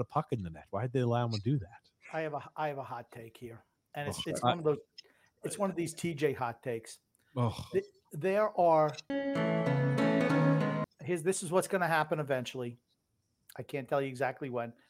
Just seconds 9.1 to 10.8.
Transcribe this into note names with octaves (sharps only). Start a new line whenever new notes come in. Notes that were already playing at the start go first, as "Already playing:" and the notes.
Already playing: C#4
E3 A3
C#3 B3
E3 A3 C#4
B3
D#3 C#4
G#3 B3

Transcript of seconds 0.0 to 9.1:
puck in the net. Why did they allow them to do that? I have a I have a hot take here, and it's Oh, it's I- one of those it's one of these TJ hot takes. Oh, There are